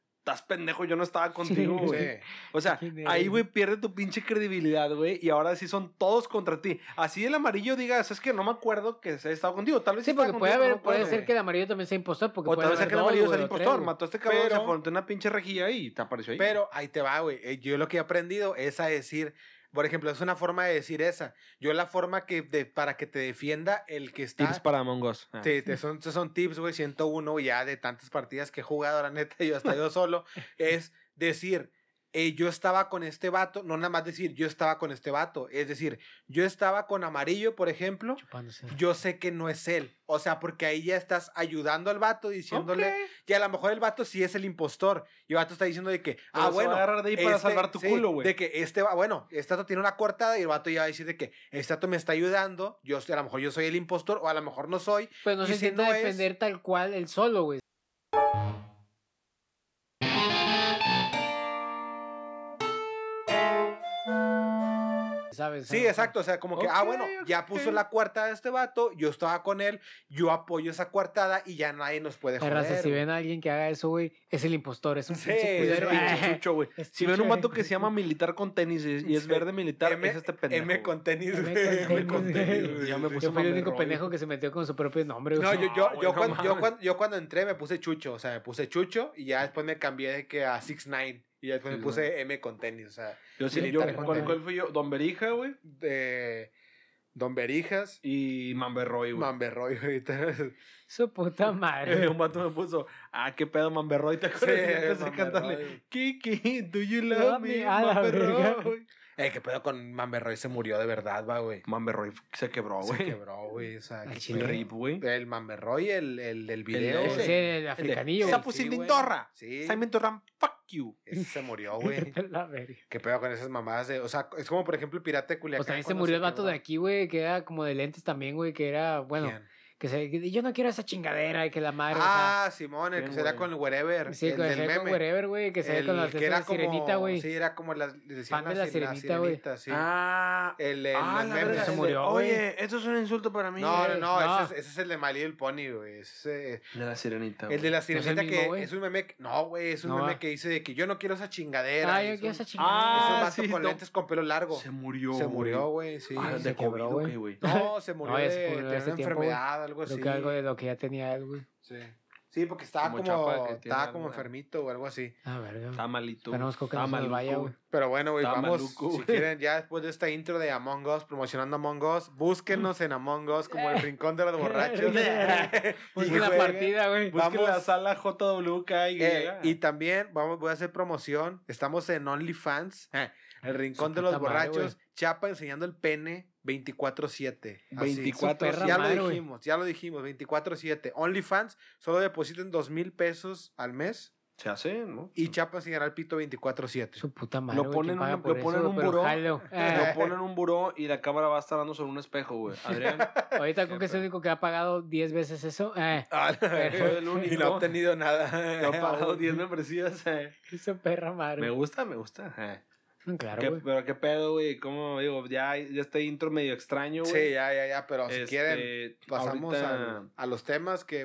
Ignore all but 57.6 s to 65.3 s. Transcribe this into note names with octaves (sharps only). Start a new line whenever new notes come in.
A4 D5 G#5
G#2
C3 E3
G#3
F4 G#4
A3 G#4
B1 A5
A#3 D4
A4
G#3 A3 F4 E5
F5
A3 B4
D5